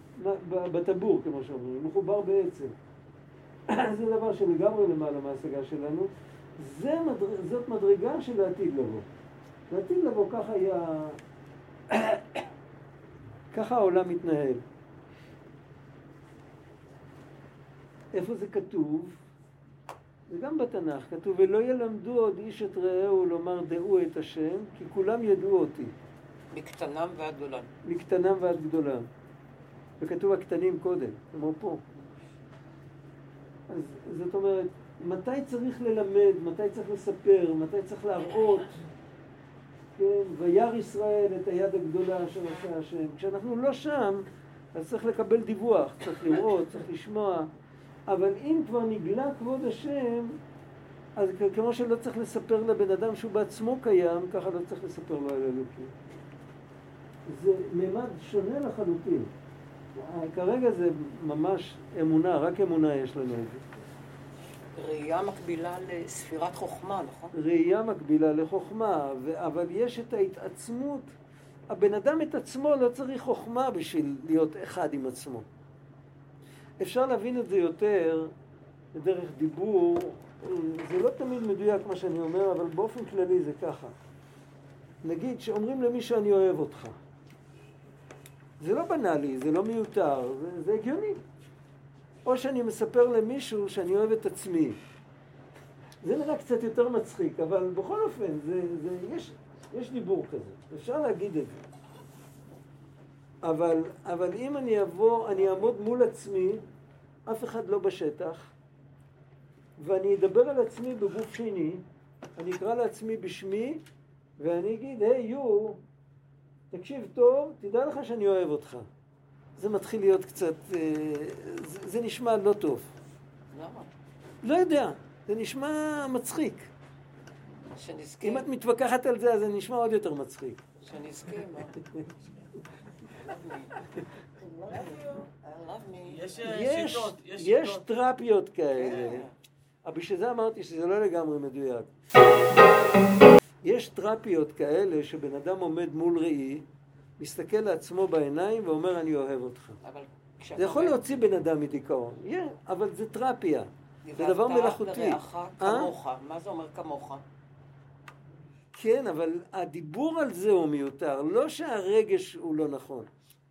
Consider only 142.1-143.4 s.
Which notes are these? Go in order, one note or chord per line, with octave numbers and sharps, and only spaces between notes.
F#4 G#4 B4 D#5 F#5
G4 G#4 A#4 C5 D#5 G5
G3
C#3 F3 G#3 B3 C#4 D4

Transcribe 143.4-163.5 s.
יש תרפיות כאלה שבן אדם עומד מול ראי, מסתכל לעצמו בעיניים ואומר אני אוהב אותך. זה יכול להוציא בן אדם מדיכאון, yeah, אבל זה תרפיה, זה דבר "ואהבת מלאכותי. לרעך אה? כמוך, מה זה אומר כמוך? כן, אבל הדיבור על זה הוא מיותר, לא שהרגש הוא לא נכון.